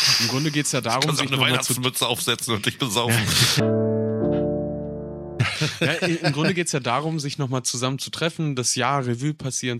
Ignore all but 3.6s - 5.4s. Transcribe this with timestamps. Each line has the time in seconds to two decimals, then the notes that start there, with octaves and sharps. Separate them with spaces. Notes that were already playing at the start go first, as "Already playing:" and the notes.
Already playing: A2 A3 D4
4.20 D2 D3 F3 D4